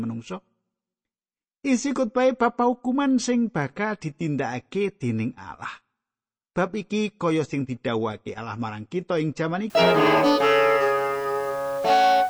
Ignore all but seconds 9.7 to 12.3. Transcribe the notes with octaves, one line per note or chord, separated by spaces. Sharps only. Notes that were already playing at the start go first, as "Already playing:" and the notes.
F2 G#4 A#4 E5
D#2 A2 D3
B3 D4
C#3 A4
G#4
A3 C#4 F#5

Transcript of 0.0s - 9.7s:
manungsa. Isi khotbah bab hukuman sing bakal ditindakake dening Allah. Bab iki kaya sing didhawuhake Allah marang kita ing jaman